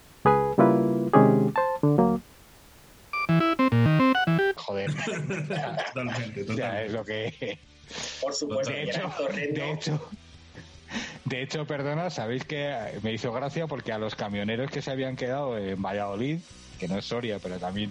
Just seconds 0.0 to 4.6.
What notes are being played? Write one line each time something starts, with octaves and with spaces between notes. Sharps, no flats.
C#2 G#4 B4 G#5
C#3 G3 A#3 E4 F4 B4
C3 D#3 G#3 C#4 G4 G#4
C5 A5
D3
D2 F#3 A#3
D6
E3
E4
C4
A#2
D#3
C4
F#5
E3
G4